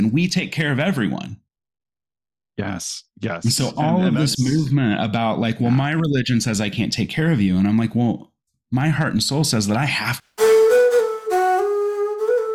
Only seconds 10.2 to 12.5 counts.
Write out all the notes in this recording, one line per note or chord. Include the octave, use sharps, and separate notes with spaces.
A4
B4
B4
A4
F#4
G#4
A4
B4
A4